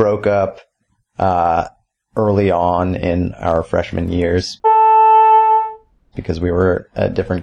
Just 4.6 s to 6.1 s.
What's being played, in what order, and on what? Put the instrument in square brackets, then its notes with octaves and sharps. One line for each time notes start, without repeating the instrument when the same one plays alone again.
[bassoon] A4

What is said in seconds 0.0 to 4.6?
broke up, uh, early on in our freshman years